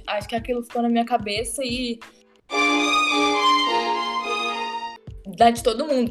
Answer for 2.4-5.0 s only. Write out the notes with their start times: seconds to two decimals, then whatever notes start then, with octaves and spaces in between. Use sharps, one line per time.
2.52 D4 F4 G#4 D6
2.80 D#6
3.09 D4 G#4 D6
3.38 C6
3.67 A#3 F4 G#4 A#5
3.95 C6
4.24 A#3 F4 G#4 D#6
4.53 A#5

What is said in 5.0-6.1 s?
da de todo mundo.